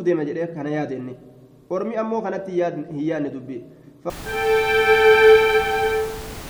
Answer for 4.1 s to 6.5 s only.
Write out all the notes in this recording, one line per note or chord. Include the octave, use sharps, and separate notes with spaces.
A4 G5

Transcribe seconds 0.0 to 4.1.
deema jedhee kana yaade inni ormi ammoo kanatti